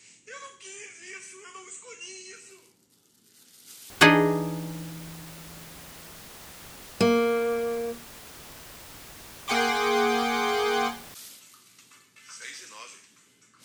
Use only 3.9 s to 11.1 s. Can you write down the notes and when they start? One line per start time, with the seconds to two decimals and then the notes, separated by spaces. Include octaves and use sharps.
4.01 E3 D4 D#4 G#4 D5 D#5
7.01 A#3
9.48 A#3 G#4 F#5 G5 C6 D6